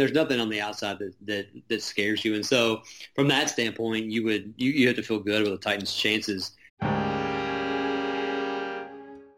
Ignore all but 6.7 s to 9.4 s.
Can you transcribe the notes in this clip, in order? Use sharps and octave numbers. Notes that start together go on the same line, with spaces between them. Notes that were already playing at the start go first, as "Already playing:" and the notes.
D2 G#2 G3 A#3 C#4 G#4 G5